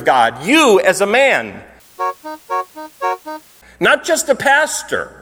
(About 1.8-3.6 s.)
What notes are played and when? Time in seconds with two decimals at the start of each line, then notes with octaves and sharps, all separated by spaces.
1.99 F#4 A#4 C#5
2.24 D#4
2.50 F#4 A#4 C#5
2.76 D#4
3.01 F#4 A#4 C#5
3.26 D#4